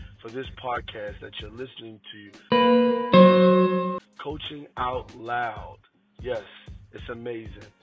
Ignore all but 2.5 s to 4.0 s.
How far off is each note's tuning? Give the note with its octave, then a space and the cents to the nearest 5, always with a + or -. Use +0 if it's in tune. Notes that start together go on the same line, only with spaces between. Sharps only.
A#3 +0 B4 +0
F#3 +0 C5 +30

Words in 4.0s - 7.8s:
Coaching Out Loud. Yes, it's amazing.